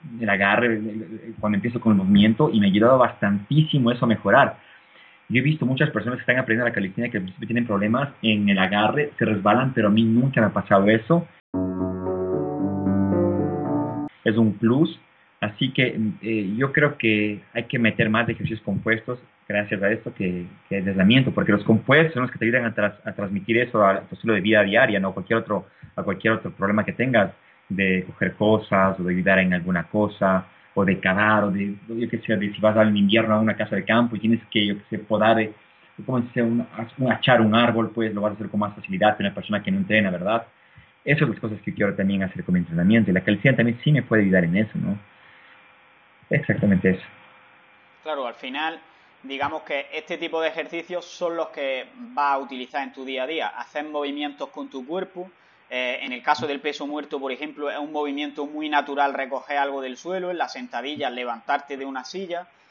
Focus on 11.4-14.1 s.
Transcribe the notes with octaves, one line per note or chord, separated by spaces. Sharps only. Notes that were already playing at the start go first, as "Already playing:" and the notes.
F#2
F#2
F#3
D3
G2
G2
F3
D3
A#1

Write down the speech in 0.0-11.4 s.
el agarre cuando empiezo con el movimiento y me ha ayudado bastantísimo eso a mejorar. Yo he visto muchas personas que están aprendiendo la calistenia que tienen problemas en el agarre, se resbalan, pero a mí nunca me ha pasado eso.